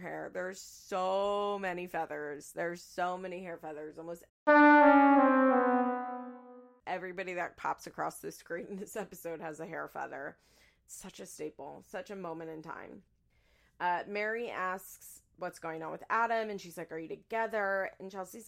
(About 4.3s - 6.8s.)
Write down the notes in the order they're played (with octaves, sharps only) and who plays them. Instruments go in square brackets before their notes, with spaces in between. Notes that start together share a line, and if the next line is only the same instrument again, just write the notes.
[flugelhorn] D4
C#4
C4
B3